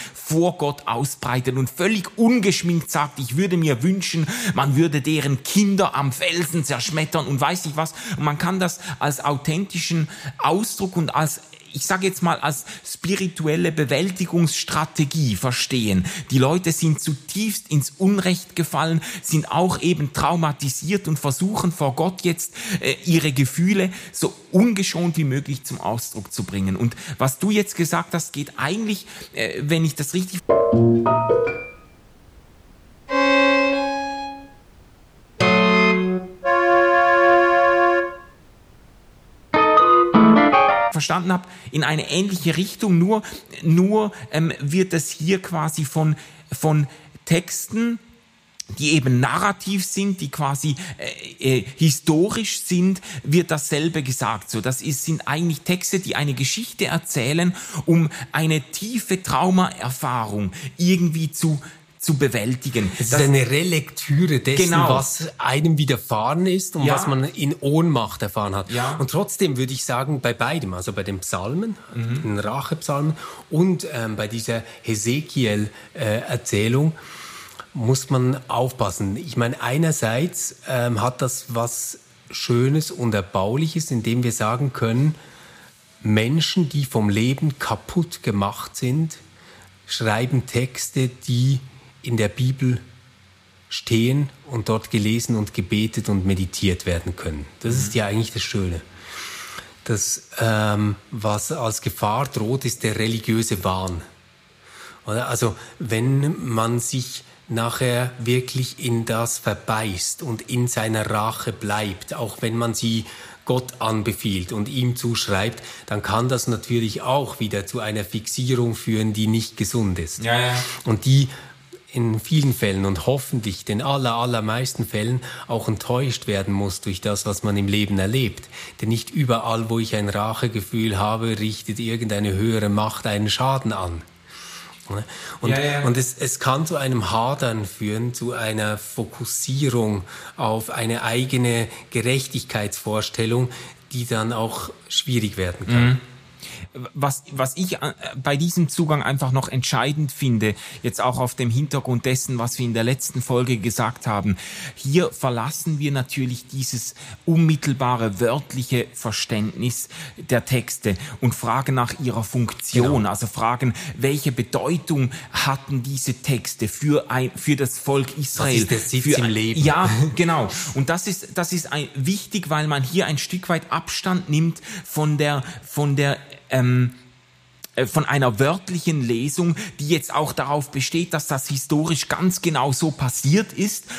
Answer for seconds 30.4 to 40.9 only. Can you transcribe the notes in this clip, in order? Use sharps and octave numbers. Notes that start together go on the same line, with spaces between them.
A#4 C#5 D5 E5 C6
A#2
E5 A#5 D#6
A#4 B4
D7
C#4 C5
G#5
F#3 A3 C6 D#6
F4 C#5
D#4 A4 D#5
F4 B4 D#6
E3 G#3 A3 E4
D4 E4 A4 E5 F5
G#4 C#5 G5
D5 F5 A5 A#5